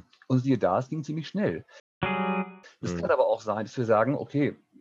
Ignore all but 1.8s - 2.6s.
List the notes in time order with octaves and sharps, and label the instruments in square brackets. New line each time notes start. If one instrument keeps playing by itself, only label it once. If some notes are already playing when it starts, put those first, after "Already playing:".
[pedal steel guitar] F#3 G3 G#4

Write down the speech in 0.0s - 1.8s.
Und siehe da, es ging ziemlich schnell.